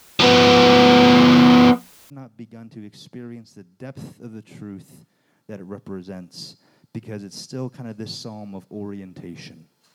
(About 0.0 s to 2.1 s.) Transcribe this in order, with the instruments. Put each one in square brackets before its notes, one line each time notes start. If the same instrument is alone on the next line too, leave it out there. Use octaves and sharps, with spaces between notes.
[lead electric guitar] F3 B3